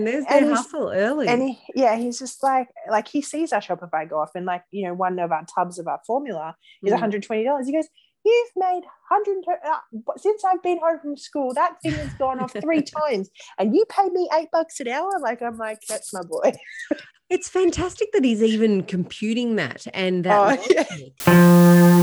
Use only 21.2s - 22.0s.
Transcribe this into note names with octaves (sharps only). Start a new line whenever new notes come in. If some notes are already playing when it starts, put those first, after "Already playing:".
F3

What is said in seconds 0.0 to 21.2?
There's the hustle early. And he, yeah, he's just like, like he sees our Shopify go off, and like you know, one of our tubs of our formula is mm. 120 dollars. He goes. You've made 100 uh, since I've been home from school. That thing has gone off three times, and you pay me eight bucks an hour. Like I'm like, that's my boy. It's fantastic that he's even computing that and that. Oh, yeah.